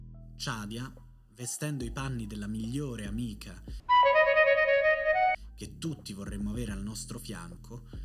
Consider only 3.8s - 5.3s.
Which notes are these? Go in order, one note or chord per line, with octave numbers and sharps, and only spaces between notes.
B5
C#5
D#5
C#5
D#5
C#5
D#5
C#5
D#5
D#5
F#5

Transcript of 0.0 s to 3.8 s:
Chadia, vestendo i panni della migliore amica